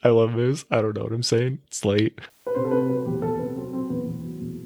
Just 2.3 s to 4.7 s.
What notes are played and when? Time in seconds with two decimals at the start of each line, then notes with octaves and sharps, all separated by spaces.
2.47 B4
2.55 C3 C5
2.65 A4
2.71 C3 B4
2.89 F#3 B4
3.06 E2 G4
3.22 E2 A4
3.39 C3 B4
3.56 F#3 C4
3.73 F#3 C4
3.90 E2 B3
4.07 E2
4.24 F#3
4.41 E2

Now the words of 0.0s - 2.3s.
I love Moose. I don't know what I'm saying. It's late.